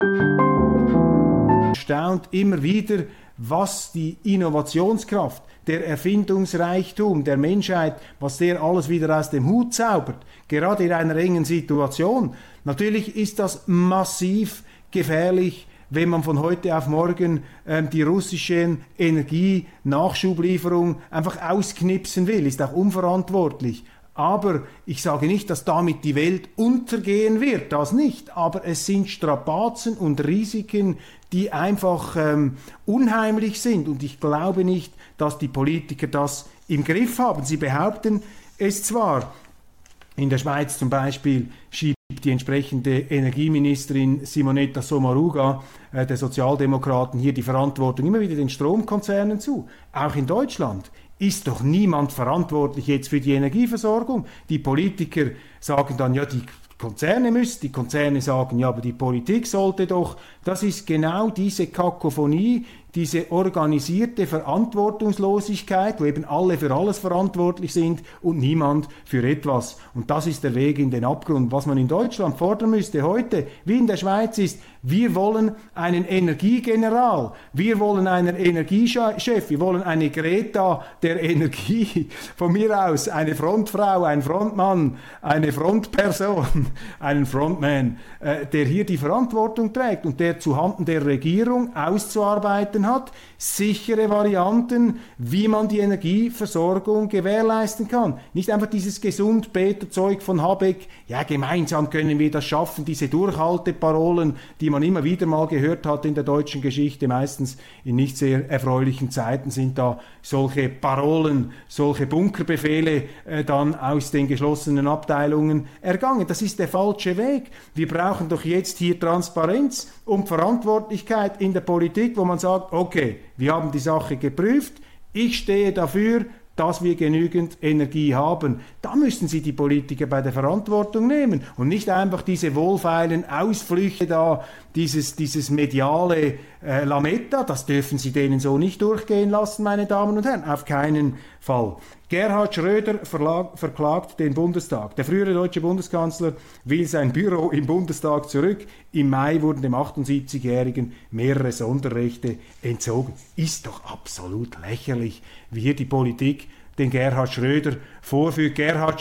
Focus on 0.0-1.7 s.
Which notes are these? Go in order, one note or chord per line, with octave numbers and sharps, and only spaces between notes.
G3 G6
D3 G6
C4 C6
D2
B3
E3
D4
A2
F#3 A5